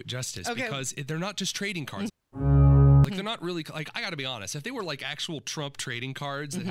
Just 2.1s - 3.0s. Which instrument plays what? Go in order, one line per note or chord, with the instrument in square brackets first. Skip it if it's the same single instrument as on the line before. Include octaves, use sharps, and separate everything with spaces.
[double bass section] C#2 C#3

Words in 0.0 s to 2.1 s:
it justice Okay. Mm-hmm. because it, they're not just trading cards.